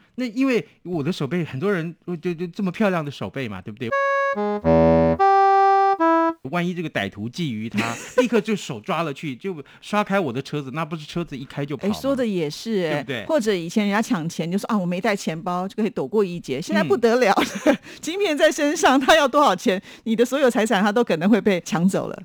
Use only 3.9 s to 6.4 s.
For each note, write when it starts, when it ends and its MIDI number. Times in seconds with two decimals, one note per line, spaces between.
3.91 4.33 73
4.36 4.57 56
4.64 5.13 40
5.20 5.93 67
6.00 6.29 64